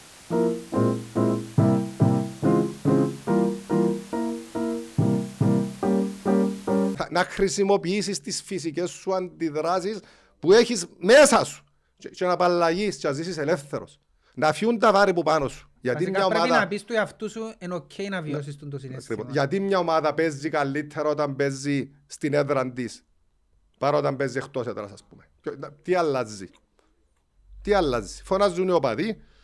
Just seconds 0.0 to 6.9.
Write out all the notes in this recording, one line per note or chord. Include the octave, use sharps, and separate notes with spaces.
F3 A#3 E4 A#4
A#2 G#3 C4 E4
A#2 G#3 C4 E4
C3 G3 A#3 E4
C3 G3 A#3 E4
C#3 E3 G#3 C4 F4
C#3 E3 G#3 C4 F4
E3 G3 A#3 F4 A#4
E3 G3 A#3 F4 A#4
A#3 E4 A#4
A#3 E4 A#4
C3 E3 G3 A#3
C3 E3 G3 A#3
G3 A#3 C#4 G4
G3 A#3 C#4 G4
G3 C#4 G4 A#4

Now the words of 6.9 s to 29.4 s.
θα- να χρησιμοποιήσεις τις φυσικές σου αντιδράσεις που έχεις μέσα σου και, και να απαλλαγείς και να ζήσεις ελεύθερος. Να φύγουν τα βάρη που πάνω σου. Γιατί Βασικά μια πρέπει ομάδα... να πεις του εαυτού σου είναι οκ να βιώσεις τον το συναίσθημα. Ακριβώς. Γιατί μια ομάδα παίζει καλύτερα όταν παίζει στην έδρα της παρά όταν παίζει εκτός έδρας, ας πούμε. Και, να- Τι αλλάζει; Τι αλλάζει; Φωνάζουν οι οπαδοί